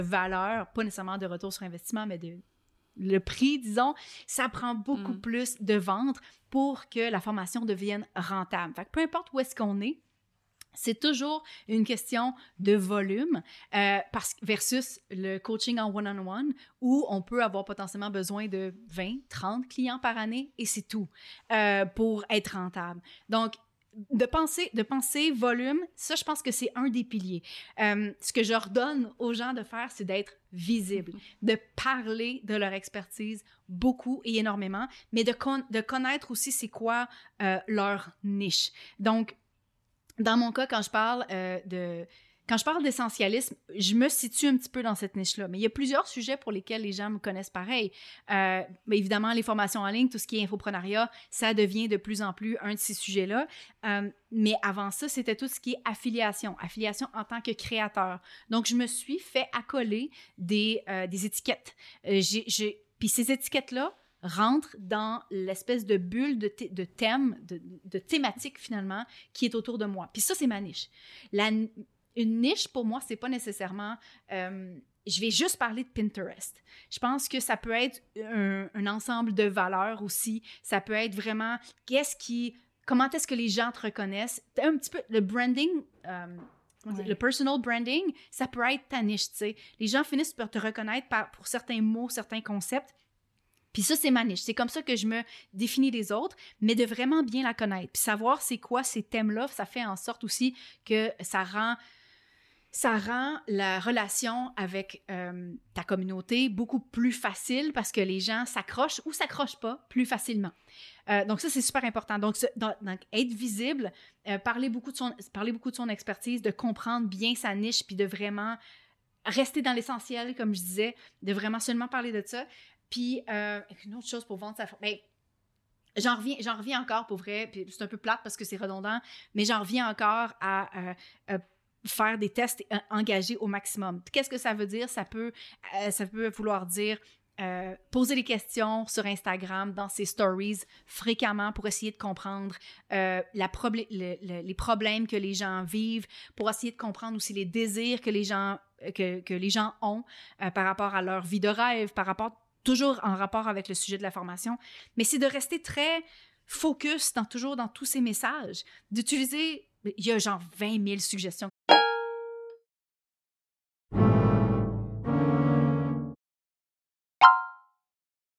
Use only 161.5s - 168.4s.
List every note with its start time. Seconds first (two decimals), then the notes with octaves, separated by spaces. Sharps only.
161.69 A#4 G#5
163.94 G#1 A#2 C#3 E3 G3 A3
164.62 A2
165.05 E2 D3 A#3 C#4
167.21 F#5 G#5 A#5 C6 E6 F6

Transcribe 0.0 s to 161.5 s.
valeur, pas nécessairement de retour sur investissement, mais de le prix, disons, ça prend beaucoup mm. plus de ventes pour que la formation devienne rentable. Fait que peu importe où est-ce qu'on est, c'est toujours une question de volume euh, parce versus le coaching en one-on-one où on peut avoir potentiellement besoin de 20, 30 clients par année et c'est tout euh, pour être rentable. Donc, de penser, de penser volume, ça, je pense que c'est un des piliers. Euh, ce que j'ordonne aux gens de faire, c'est d'être visible, de parler de leur expertise beaucoup et énormément, mais de, de connaître aussi c'est quoi euh, leur niche. Donc, dans mon cas, quand je parle euh, de quand je parle d'essentialisme, je me situe un petit peu dans cette niche-là. Mais il y a plusieurs sujets pour lesquels les gens me connaissent pareil. Euh, évidemment, les formations en ligne, tout ce qui est infoprenariat, ça devient de plus en plus un de ces sujets-là. Euh, mais avant ça, c'était tout ce qui est affiliation, affiliation en tant que créateur. Donc, je me suis fait accoler des, euh, des étiquettes. Euh, j'ai, Puis ces étiquettes-là, rentrent dans l'espèce de bulle de, de thème, de, de thématique finalement, qui est autour de moi. Puis ça, c'est ma niche. Une niche pour moi, c'est pas nécessairement euh, je vais juste parler de Pinterest. Je pense que ça peut être un, ensemble de valeurs aussi. Ça peut être vraiment qu'est-ce qui, comment est-ce que les gens te reconnaissent. Un petit peu le branding. Euh, le personal branding, ça peut être ta niche, tu sais. Les gens finissent par te reconnaître par, pour certains mots, certains concepts. Puis ça, c'est ma niche. C'est comme ça que je me définis des autres, mais de vraiment bien la connaître. Puis savoir c'est quoi ces thèmes-là, ça fait en sorte aussi que ça rend ça rend la relation avec euh, ta communauté beaucoup plus facile parce que les gens s'accrochent ou s'accrochent pas plus facilement. Euh, donc ça c'est super important. Donc, donc être visible, euh, parler beaucoup de son parler beaucoup de son expertise, de comprendre bien sa niche puis de vraiment rester dans l'essentiel comme je disais, de vraiment seulement parler de ça. Puis une autre chose pour vendre sa ben, J'en reviens, j'en reviens encore pour vrai, c'est un peu plate parce que c'est redondant, mais j'en reviens encore à faire des tests et engager au maximum. Qu'est-ce que ça veut dire? Ça peut, euh, ça peut vouloir dire euh, poser des questions sur Instagram, dans ses stories, fréquemment pour essayer de comprendre euh, la les problèmes que les gens vivent, pour essayer de comprendre aussi les désirs que les gens, que, que les gens ont euh, par rapport à leur vie de rêve, par rapport toujours en rapport avec le sujet de la formation. Mais c'est de rester très focus dans toujours dans tous ces messages, d'utiliser il y a genre 20 000 suggestions